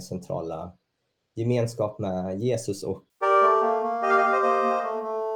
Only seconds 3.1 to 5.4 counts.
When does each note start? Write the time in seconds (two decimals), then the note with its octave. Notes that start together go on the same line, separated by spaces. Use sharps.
3.22 G4 A#4 D5
3.42 A3
3.62 A#3
3.82 A#3
4.02 G4 D#5
4.10 F5
4.18 D#5
4.23 G4 F5
4.33 C5 D#5
4.43 A#3 C5 D#5
4.63 A#3
4.83 A3
5.03 A3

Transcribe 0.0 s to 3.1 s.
centrala gemenskap med Jesus och